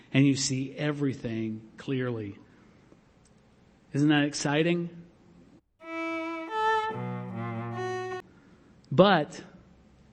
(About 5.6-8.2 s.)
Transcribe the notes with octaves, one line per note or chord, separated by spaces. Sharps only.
E4
A4
B2 F#3
A#2
F#4